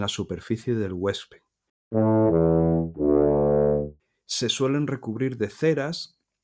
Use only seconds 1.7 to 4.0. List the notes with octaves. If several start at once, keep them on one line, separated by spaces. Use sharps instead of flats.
A2
E2
D2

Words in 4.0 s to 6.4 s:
se suelen recubrir de ceras